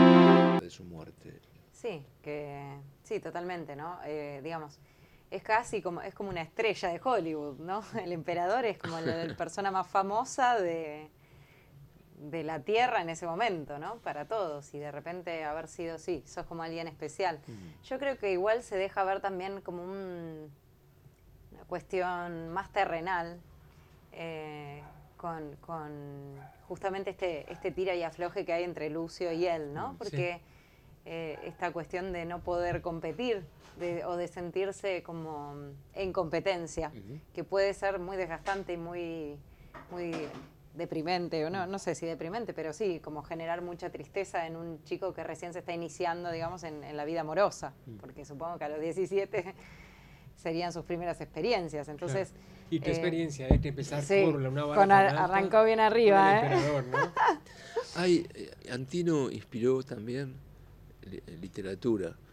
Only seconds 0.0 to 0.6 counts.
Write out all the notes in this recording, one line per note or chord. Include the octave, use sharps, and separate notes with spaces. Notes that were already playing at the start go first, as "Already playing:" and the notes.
Already playing: F3 C4 E4
G4